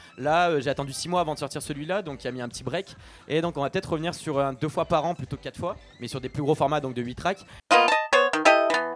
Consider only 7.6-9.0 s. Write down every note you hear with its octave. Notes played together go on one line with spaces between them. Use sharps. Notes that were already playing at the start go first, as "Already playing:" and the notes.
A#3 B3 F4 D#5
D#5 A5
B3 C5 C#5
D#3
E4 G4 A4 D#5
E3 B3